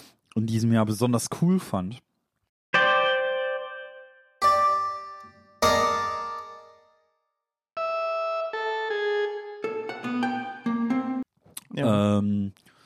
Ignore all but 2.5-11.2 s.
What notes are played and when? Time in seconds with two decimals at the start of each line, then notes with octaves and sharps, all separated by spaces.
2.74 C5 D5 G5
4.42 G4 D5
5.63 G#4 A#4 D5 D#5 F#5 A5
7.77 E5
8.53 A4
8.90 G#4
9.64 A4
9.89 F#5
10.04 B3
10.23 G5
10.66 A#3
10.90 C4